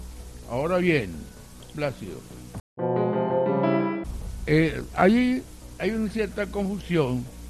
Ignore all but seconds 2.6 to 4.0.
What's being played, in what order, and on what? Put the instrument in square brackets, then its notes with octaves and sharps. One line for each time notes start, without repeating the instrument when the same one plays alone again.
[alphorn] B2 [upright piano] F3
[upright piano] G#3
[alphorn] C3 [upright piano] F3
[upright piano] F3
[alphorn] C#3 [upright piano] G3
[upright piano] E4
E4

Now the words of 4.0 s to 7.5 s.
eh, allí hay una cierta confusión